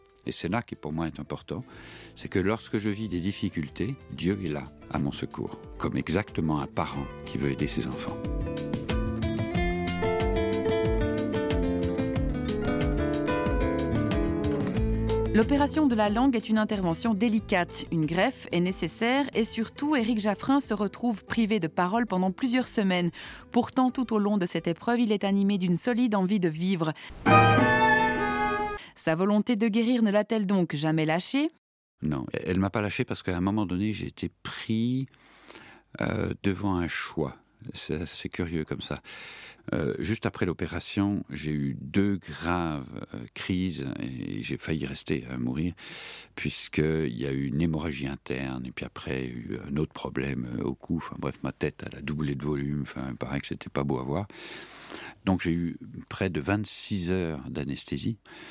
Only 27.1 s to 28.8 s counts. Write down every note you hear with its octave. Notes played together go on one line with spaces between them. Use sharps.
D#2 A2 F#3 D#5 G5
B2 A4 A5
G#4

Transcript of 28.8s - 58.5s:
Sa volonté de guérir ne l'a-t-elle donc jamais lâché Non, elle m'a pas lâché parce qu'à un moment donné, j'ai été pris euh, devant un choix. C'est curieux comme ça. Euh, juste après l'opération, j'ai eu deux graves euh, crises et j'ai failli rester à mourir puisqu'il y a eu une hémorragie interne et puis après il y a eu un autre problème euh, au cou. Enfin bref, ma tête elle a doublé de volume. Enfin, il paraît que c'était pas beau à voir. Donc j'ai eu près de 26 heures d'anesthésie